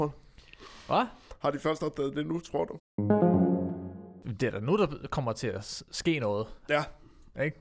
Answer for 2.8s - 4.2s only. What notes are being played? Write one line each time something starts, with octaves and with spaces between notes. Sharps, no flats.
G#2
G#3
F3
F#2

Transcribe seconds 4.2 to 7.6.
Det er da nu, der kommer til at ske noget. Ja. Ikke?